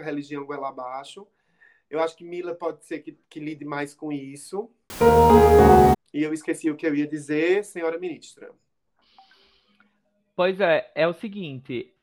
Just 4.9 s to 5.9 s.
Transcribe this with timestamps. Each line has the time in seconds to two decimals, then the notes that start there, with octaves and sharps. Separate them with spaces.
5.00 D#2 A#4
5.30 D#2 G#4
5.58 C#2 F#4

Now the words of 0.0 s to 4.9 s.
a religião goela abaixo. Eu acho que Mila pode ser que, que lide mais com isso.